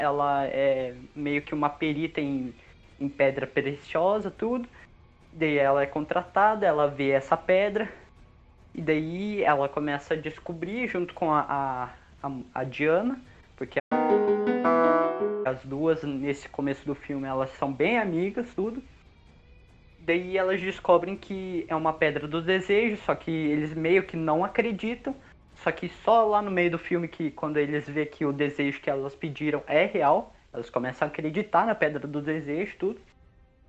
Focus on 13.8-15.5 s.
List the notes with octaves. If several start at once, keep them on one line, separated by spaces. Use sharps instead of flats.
D#3 B3
G#3
G#3
B3
E3 B3
D#4
F#4
G#3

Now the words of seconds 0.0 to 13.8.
ela é meio que uma perita em, em pedra preciosa, tudo. Daí ela é contratada, ela vê essa pedra, e daí ela começa a descobrir junto com a, a, a, Diana, porque